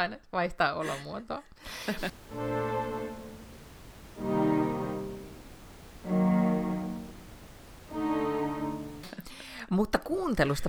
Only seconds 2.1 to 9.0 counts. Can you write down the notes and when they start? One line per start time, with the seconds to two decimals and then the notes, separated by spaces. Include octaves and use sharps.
2.31 A#2 A3 D4 A4 C5
4.18 C3 D#3 G3 A#3 D#4
6.06 D#3 F#3 A#3
7.92 D3 A3 D#4